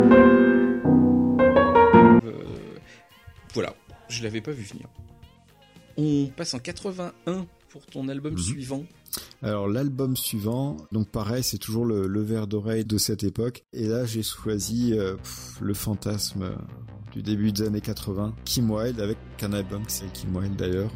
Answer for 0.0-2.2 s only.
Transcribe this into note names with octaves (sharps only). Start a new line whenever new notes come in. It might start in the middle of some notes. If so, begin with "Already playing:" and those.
Already playing: A#2 G3 B3
C5
F#2 D#3 F#3 B3
C5
C#5
A#4
A2 F3 A#3 A#4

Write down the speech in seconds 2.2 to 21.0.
Euh, voilà, je l'avais pas vu venir. On passe en 81 pour ton album Mhm. suivant. alors l'album suivant, donc pareil, c'est toujours le, le verre d'oreille de cette époque. Et là, j'ai choisi euh, pff, le fantasme euh, du début des années 80, Kim Wilde, avec un album qui s'appelle Kim Wilde d'ailleurs,